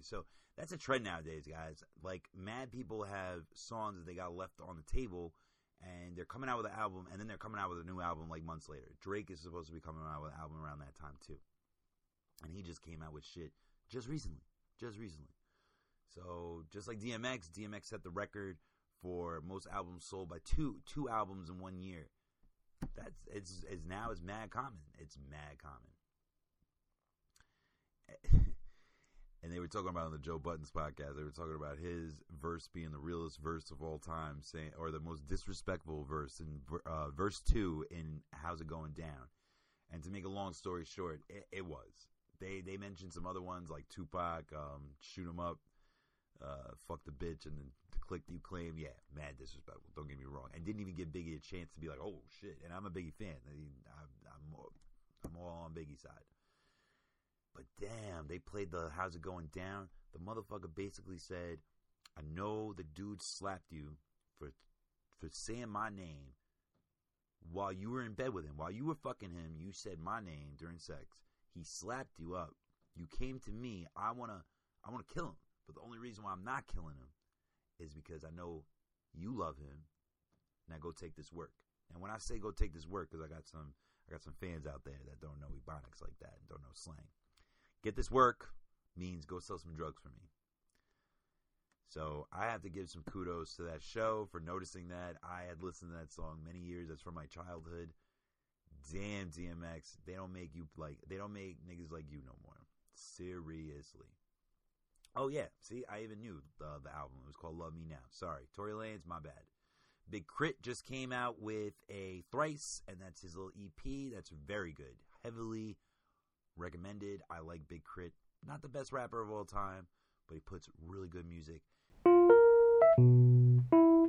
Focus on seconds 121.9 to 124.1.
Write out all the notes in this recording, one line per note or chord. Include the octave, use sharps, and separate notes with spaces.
F4
A#4
E5
B2
E4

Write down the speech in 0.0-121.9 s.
So that's a trend nowadays, guys. Like, mad people have songs that they got left on the table, and they're coming out with an album, and then they're coming out with a new album like months later. Drake is supposed to be coming out with an album around that time, too. And he just came out with shit just recently. Just recently. So, just like DMX, DMX set the record for most albums sold by two two albums in one year. That's it's it's now it's mad common. It's mad common. and they were talking about on the Joe Budden's podcast. They were talking about his verse being the realest verse of all time, saying or the most disrespectful verse in uh, verse two in "How's It Going Down." And to make a long story short, it, it was. They they mentioned some other ones like Tupac, um, "Shoot 'Em Up," uh, fuck the bitch and then the click you claim. Yeah, mad disrespectful. Don't get me wrong. And didn't even give Biggie a chance to be like, oh shit. And I'm a Biggie fan. I mean, I'm, I'm, I'm all on Biggie's side. But damn, they played the how's it going down. The motherfucker basically said, I know the dude slapped you for for saying my name while you were in bed with him. While you were fucking him, you said my name during sex. He slapped you up. You came to me. I wanna I wanna kill him. But the only reason why I'm not killing him is because I know you love him. Now go take this work. And when I say go take this work, because I got some I got some fans out there that don't know ebonics like that and don't know slang. Get this work means go sell some drugs for me. So I have to give some kudos to that show for noticing that. I had listened to that song many years. That's from my childhood. Damn DMX, they don't make you like they don't make niggas like you no more. Seriously. Oh yeah, see, I even knew the, the album. It was called Love Me Now. Sorry, Tory Lanez, my bad. Big K.R.I.T. just came out with a thrice, and that's his little EP. That's very good. Heavily recommended. I like Big Crit. Not the best rapper of all time, but he puts really good music.